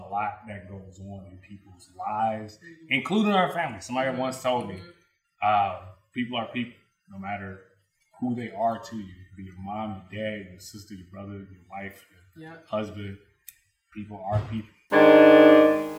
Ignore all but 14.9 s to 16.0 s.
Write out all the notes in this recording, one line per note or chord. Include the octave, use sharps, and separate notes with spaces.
G#2 D#3 D4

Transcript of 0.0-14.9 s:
lot that goes on in people's lives, mm-hmm. including our family. Somebody mm-hmm. once told me, mm-hmm. uh, people are people, no matter who they are to you. It could Be your mom, your dad, your sister, your brother, your wife, your Yeah. husband. People are people,